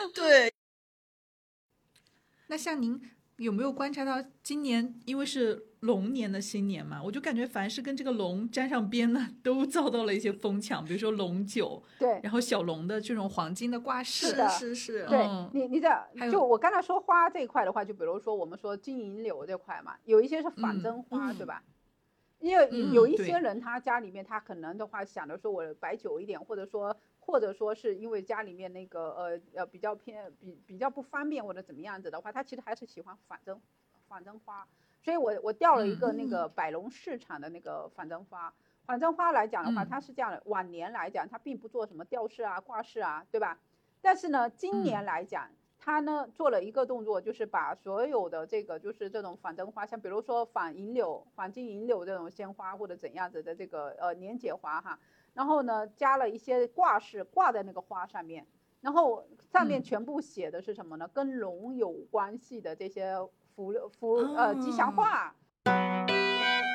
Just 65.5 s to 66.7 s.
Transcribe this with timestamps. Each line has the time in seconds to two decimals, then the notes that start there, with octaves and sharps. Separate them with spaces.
65.66 F#3 B3 B4
66.09 G4 B4 E5
66.40 F#5 G5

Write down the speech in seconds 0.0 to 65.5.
对。那像您。有没有观察到今年，因为是龙年的新年嘛，我就感觉凡是跟这个龙沾上边的，都遭到了一些疯抢，比如说龙酒，对，然后小龙的这种黄金的挂饰，是的，是是，对你你这就我刚才说花这一块的话，就比如说我们说金银柳这块嘛，有一些是仿真花，对吧？因为有一些人他家里面他可能的话想着说我摆久一点，或者说。或者说是因为家里面那个呃呃比较偏比比较不方便或者怎么样子的话，他其实还是喜欢仿真仿真花，所以我我调了一个那个百龙市场的那个仿真花。仿真花来讲的话，它是这样的，往年来讲它并不做什么吊饰啊挂饰啊，对吧？但是呢，今年来讲，它呢做了一个动作，就是把所有的这个就是这种仿真花，像比如说仿银柳、仿金银柳这种鲜花或者怎样子的这个呃年节花哈。然后呢，加了一些挂饰挂在那个花上面，然后上面全部写的是什么呢？跟龙有关系的这些福福呃吉祥话，